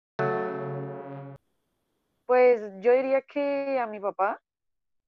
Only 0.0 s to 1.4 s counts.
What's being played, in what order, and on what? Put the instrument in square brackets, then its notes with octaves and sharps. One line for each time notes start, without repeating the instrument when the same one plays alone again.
[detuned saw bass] C#3 [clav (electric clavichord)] F#3 A3